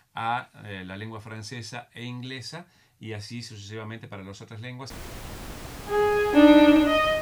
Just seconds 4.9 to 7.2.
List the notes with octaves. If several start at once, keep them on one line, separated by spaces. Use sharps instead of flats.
G#4
D4 D#4
D#5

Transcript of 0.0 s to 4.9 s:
a eh, la lengua francesa e inglesa y así sucesivamente para las otras lenguas.